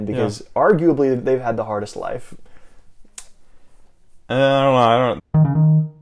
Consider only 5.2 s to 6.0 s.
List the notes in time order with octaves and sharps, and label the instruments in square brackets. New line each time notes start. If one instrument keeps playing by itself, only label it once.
[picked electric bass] D#3
C#3
D#3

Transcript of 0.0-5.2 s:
because arguably they've had the hardest life. Uh, I don't know. I don't.